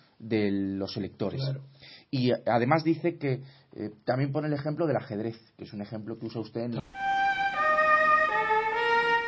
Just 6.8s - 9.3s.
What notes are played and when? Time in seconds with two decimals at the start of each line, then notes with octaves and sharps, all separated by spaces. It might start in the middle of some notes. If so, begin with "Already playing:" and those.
6.97 G5
7.57 D#5
8.32 A4
8.74 A#4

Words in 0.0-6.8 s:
de los electores. Y además dice que eh, también pone el ejemplo del ajedrez, que es un ejemplo que usa usted en